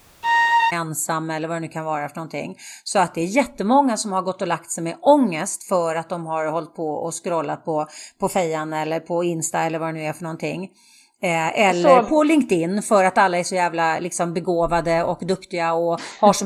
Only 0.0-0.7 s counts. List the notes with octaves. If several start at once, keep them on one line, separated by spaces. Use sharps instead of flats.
A#5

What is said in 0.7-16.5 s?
ensam eller vad det nu kan vara för någonting. Så att det är jättemånga som har gått och lagt sig med ångest för att de har hållit på och scrollat på, på fejan eller på Insta eller vad det nu är för någonting. Eh, eller så... på LinkedIn för att alla är så jävla liksom, begåvade och duktiga och har så